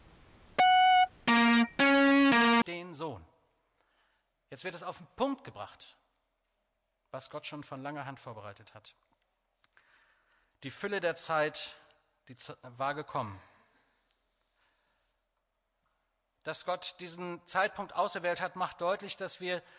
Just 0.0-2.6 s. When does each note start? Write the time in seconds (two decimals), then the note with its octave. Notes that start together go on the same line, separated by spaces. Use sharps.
0.60 F#5
1.28 A#3
1.80 C#4
2.32 A#3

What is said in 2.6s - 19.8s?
den Sohn. Jetzt wird es auf den Punkt gebracht, was Gott schon von langer Hand vorbereitet hat. Die Fülle der Zeit die war gekommen dass Gott diesen Zeitpunkt auserwählt hat, macht deutlich, dass wir